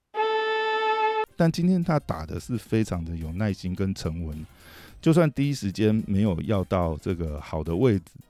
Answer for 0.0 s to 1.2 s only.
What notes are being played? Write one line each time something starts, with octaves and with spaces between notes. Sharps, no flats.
A4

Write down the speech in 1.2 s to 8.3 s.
但今天他打的是非常的有耐心跟沉稳，就算第一时间没有要到这个好的位置，